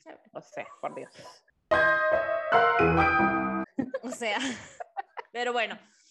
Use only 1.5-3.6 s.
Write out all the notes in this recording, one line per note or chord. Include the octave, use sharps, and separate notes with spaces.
D#5 C6 G6 G#6
C#5 D#5 E5
A#4 F5 F#5 C6 E6 F#6
E2 G#4 D#7
G5 D#6 G6 D7
C2